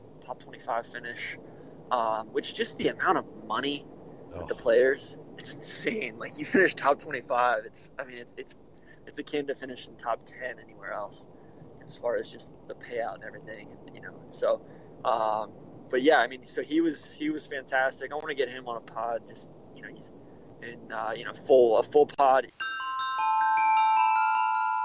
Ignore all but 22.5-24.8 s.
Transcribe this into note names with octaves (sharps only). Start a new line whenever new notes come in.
E6 G6 F7
C6
E6 G6
A5
E6 G6
A5 D7
E6 G6 F7
B5 E7
F6
B5
F6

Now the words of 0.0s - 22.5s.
top 25 finish, um, which just the amount of money oh. with the players, it's insane. Like you finish top 25, it's I mean it's it's it's akin to finishing top 10 anywhere else as far as just the payout and everything, and you know. So, um, but yeah, I mean, so he was he was fantastic. I want to get him on a pod. Just you know, he's in uh, you know full a full pod.